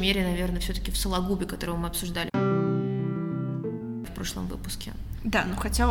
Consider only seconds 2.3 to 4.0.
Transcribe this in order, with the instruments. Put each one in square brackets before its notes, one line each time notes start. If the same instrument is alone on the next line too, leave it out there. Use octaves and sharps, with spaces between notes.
[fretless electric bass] C3 [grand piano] G3
[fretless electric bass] E3
C3
C3
E3
E3
C3
E3
[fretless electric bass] A#2 [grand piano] A3
[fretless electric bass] A#2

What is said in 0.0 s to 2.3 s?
мере, наверное, все-таки в Сологубе, которого мы обсуждали